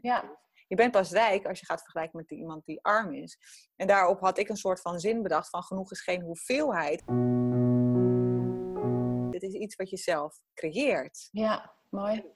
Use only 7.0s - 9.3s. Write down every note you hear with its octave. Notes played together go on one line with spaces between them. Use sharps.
B2 F#4
B2
F#3
F#3
G#4
B2 F#4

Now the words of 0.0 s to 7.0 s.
Ja. Je bent pas rijk als je gaat vergelijken met iemand die arm is. En daarop had ik een soort van zin bedacht van genoeg is geen hoeveelheid.